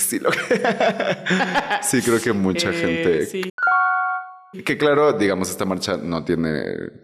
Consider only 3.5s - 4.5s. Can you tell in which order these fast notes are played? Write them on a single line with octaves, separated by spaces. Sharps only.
F#6 F6 F#5 C#6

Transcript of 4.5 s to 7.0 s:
Que claro, digamos, esta marcha no tiene